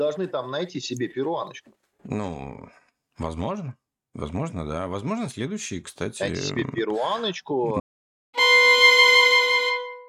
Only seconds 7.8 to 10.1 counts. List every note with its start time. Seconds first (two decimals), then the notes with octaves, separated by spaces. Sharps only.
8.37 B4 C6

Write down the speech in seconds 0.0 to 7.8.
должны там найти себе перуаночку. Ну, возможно. Возможно, да. Возможно, следующий, кстати, Найти себе перуаночку,